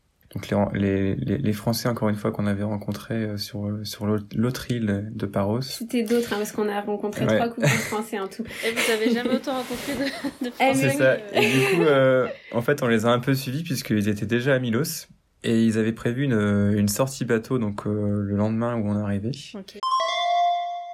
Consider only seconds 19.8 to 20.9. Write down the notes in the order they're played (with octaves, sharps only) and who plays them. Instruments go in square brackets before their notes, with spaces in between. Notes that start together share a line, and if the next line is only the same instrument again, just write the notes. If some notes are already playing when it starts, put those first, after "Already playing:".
[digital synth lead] C6
C#6
E5
F5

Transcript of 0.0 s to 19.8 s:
Donc les, les, les, les Français, encore une fois, qu'on avait rencontrés euh, sur, sur l'autre l'autre île de Paros. C'était d'autres, hein, parce qu'on a rencontré Ouais. trois couples français en tout. Et vous avez jamais autant rencontré de, de Eh, Français. C'est ça. euh, Et du coup, euh, en fait, on les a un peu suivis puisqu'ils étaient déjà à Milos. Et ils avaient prévu une, une sortie bateau donc euh, le lendemain où on est arrivé, Ok.